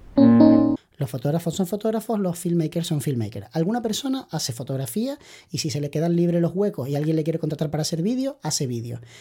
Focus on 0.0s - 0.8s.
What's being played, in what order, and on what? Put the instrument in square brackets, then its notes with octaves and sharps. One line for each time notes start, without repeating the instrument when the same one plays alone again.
[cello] A#2 [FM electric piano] C#4
[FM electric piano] C#4 D#4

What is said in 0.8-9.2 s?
los fotógrafos son fotógrafos, los filmmakers son filmmakers. Alguna persona hace fotografía y si se le quedan libres los huecos y alguien le quiere contratar para hacer vídeo, hace vídeo.